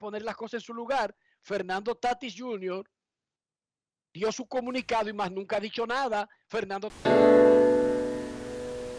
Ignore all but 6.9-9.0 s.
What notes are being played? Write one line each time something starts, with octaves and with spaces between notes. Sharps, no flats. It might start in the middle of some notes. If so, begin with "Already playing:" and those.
B2 A3 D4 G#4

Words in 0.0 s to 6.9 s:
poner las cosas en su lugar. Fernando Tatis Jr. dio su comunicado y más nunca ha dicho nada. Fernando